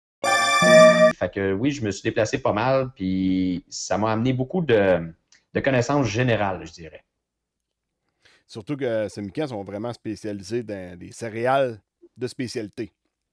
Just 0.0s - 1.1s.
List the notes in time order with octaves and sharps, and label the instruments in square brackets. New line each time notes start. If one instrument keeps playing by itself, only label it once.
[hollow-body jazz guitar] C#5 F5 G5 [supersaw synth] D6 A6
[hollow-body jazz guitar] F3 A#3 [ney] D#5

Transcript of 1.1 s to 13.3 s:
Fait que oui, je me suis déplacé pas mal, puis ça m'a amené beaucoup de, de connaissances générales, je dirais. Surtout que Semican sont vraiment spécialisés dans des céréales de spécialité.